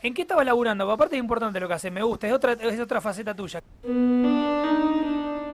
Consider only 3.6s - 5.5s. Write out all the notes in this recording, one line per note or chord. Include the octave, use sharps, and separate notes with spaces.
B3
D4
D#4
D4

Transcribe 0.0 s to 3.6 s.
¿En qué estabas laburando? Porque Aparte es importante lo que haces, me gusta, es otra, es otra faceta tuya.